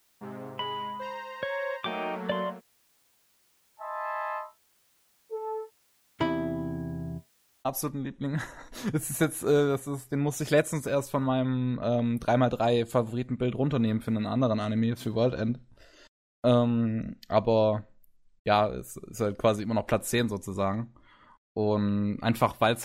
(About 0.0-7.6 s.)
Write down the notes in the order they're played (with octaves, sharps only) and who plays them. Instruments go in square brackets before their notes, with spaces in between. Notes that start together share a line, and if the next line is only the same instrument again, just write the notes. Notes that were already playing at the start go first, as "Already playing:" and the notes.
[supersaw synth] G#2 C3
[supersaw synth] G#3 [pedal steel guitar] B5
[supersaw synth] C5 A#5
[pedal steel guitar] C#5
[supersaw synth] F#3 A3 A#3 [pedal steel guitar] D#4 G5 D6
[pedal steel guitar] D5 C6
[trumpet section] D#5 E5 G#5 A5 B5 C6
[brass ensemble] A4
[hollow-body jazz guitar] E2 C3 E4 B5